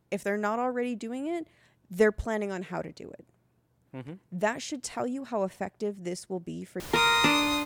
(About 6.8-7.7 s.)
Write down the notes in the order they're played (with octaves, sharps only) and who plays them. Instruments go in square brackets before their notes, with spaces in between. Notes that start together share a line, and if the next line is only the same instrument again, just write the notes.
[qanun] A#4 [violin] C6 D#6
[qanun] D4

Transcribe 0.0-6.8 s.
if they're not already doing it they're planning on how to do it mm-hmm. that should tell you how effective this will be for